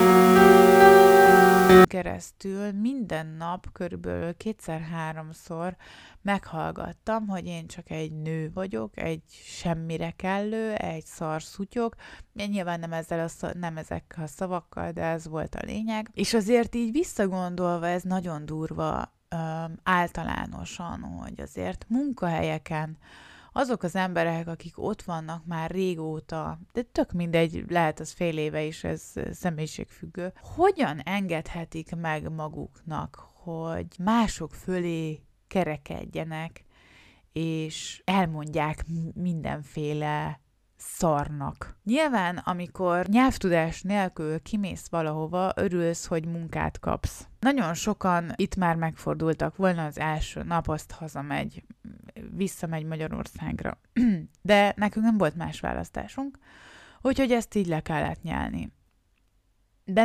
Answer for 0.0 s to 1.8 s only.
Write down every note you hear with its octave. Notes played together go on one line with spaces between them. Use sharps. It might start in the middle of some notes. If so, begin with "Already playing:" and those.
Already playing: F#3 A#3
G4
G4
F#3
F#3